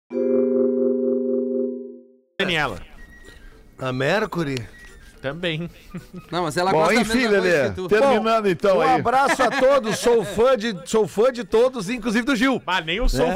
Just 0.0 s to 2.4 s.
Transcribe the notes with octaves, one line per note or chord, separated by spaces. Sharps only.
B3 F4 G4 G#4 C5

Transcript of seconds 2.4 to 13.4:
Daniela. A Mercury? Também. Não, mas ela Bom, gosta da enfim, mesma coisa Lelê, que tu. terminando então um aí. abraço a todos. Sou fã de, sou fã de todos, inclusive do Gil. Ah, nem eu sou É.